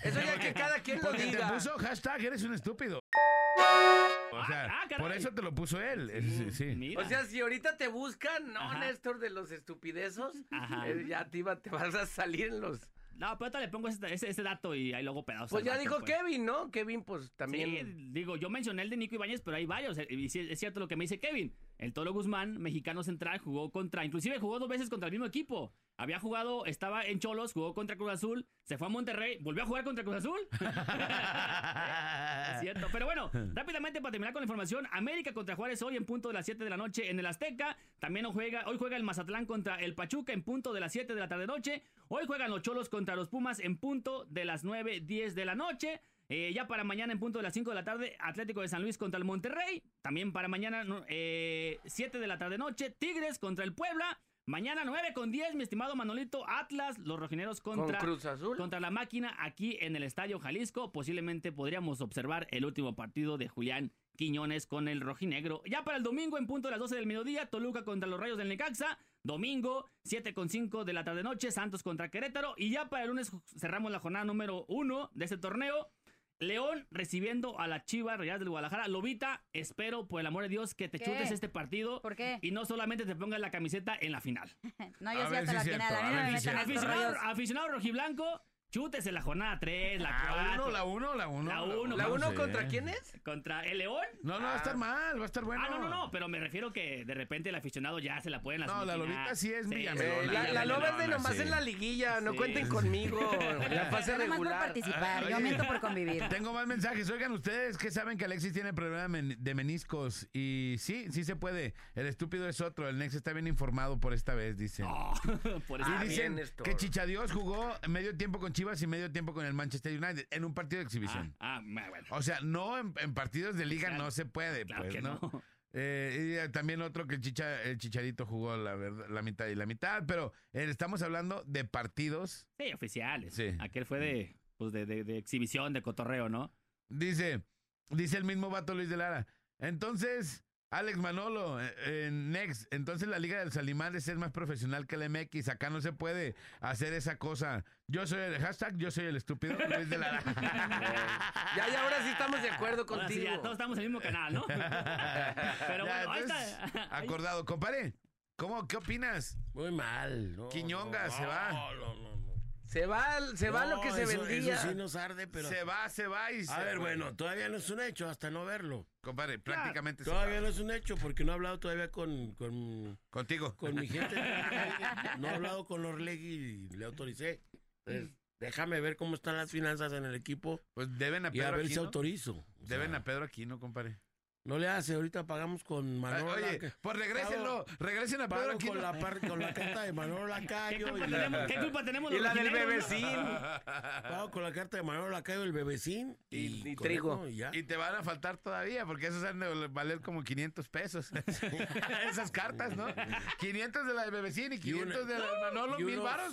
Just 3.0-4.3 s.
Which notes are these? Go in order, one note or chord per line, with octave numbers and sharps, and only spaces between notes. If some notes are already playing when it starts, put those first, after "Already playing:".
D5 A5 A#6
F#4 C#5 D#5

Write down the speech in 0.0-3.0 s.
Eso ya que cada quien lo Porque te diga. puso hashtag, eres un estúpido.